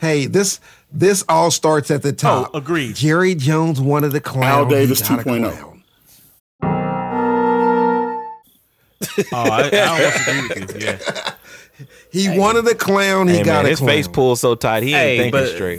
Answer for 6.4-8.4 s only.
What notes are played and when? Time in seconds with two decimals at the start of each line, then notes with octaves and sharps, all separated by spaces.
6.62 B1 D#3 C4
7.11 B3 A#4 A5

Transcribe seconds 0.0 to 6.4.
Hey, this this all starts at the top. Oh, agreed. Jerry Jones wanted the clown. Al Davis 2.0.